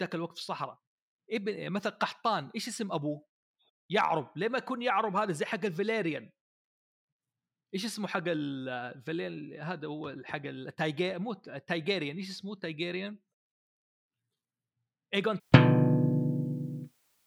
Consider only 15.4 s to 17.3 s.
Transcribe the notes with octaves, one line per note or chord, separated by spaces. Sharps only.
B2 D3 D#3 F3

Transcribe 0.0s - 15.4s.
ذاك الوقت في الصحراء. ابن مثلا قحطان إيش اسم أبوه؟ يعرب. ليه ما يكون يعرب هذا زي حق الفاليريان. إيش اسمه حق ال- الفاليريان؟ هذا هو حق التايجي مو تايجيريان. إيش اسمه تايجيريان؟ ايجون